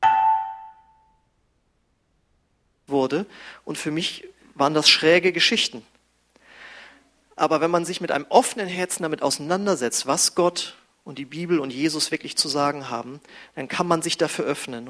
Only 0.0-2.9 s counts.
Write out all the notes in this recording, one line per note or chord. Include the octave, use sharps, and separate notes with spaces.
G5 A5